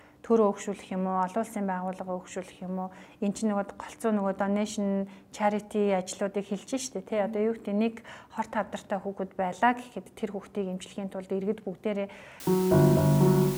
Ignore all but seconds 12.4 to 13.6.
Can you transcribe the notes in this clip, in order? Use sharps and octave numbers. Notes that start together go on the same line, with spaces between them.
F#3
G1
G1
F#3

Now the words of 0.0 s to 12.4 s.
төр өгшүүлэх юм уу, олон улсын байгууллага өгшүүлэх юм уу? Энд чинь нөгөө голцоо нөгөө donation charity ажлуудыг хэлж штэ тий. Одоо юу гэдэг нэг хорт хавдартай хүүхэд байлаа гэхэд тэр хүүхдийг эмчлэхийн тулд иргэд бүгдээрээ